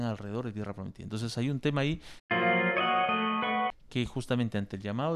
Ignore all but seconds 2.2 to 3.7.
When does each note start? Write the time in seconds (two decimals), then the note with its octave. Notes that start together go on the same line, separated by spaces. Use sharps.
2.31 F3 F#3 A#3 F4
2.77 C#5 D#5 E5 F#5
3.09 A3 D#5
3.42 B4 F#5 C#6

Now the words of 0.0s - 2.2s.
alrededor de Tierra Prometida. Entonces hay un tema ahí